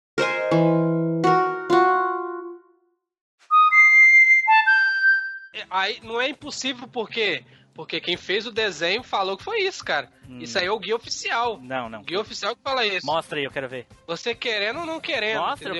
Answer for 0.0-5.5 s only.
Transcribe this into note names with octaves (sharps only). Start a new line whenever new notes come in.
A#4 C5 D#5 G#5
E3
F#4 A#4
F4 F#4
D#6
C7
A5
G6